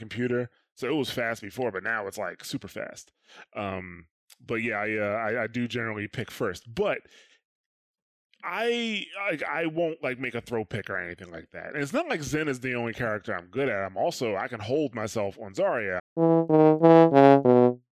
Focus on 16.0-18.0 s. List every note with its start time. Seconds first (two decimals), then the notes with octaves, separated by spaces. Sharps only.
16.18 E3
16.50 D#3
16.82 E3
17.13 C#3
17.45 B2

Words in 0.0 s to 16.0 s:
computer, so it was fast before, but now it's like super fast. Um, but yeah, I, uh, I I do generally pick first, but I, I I won't like make a throw pick or anything like that. And it's not like Zen is the only character I'm good at. I'm also I can hold myself on Zarya,